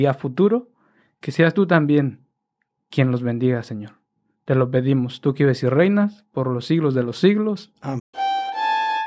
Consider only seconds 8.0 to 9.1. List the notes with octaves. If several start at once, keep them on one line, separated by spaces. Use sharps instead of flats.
G5
G#5 A5